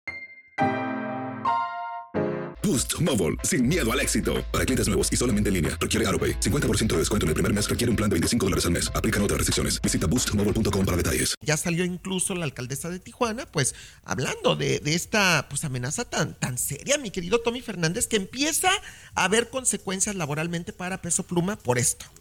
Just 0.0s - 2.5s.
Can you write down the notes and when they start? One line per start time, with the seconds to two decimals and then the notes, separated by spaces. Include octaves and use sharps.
0.08 C7
0.58 A2 C3 G4 D#5 G5 B6
1.45 F5 A#5 C6
2.14 G#1 D3 F3 G#3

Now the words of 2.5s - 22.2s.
Boost Mobile, sin miedo al éxito. Para clientes nuevos y solamente en línea, requiere AroPay. 50% de descuento en el primer mes requiere un plan de 25 dólares al mes. Aplican otras restricciones. Visita boostmobile.com para detalles. Ya salió incluso la alcaldesa de Tijuana, pues hablando de, de esta pues, amenaza tan, tan seria, mi querido Tommy Fernández, que empieza a haber consecuencias laboralmente para Peso Pluma por esto.